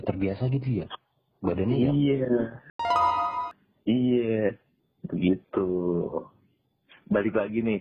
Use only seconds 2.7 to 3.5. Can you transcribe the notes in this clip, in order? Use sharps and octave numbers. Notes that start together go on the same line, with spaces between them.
A#5
F5
B5
D#6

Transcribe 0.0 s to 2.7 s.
terbiasa gitu ya? Badannya ya? Iya,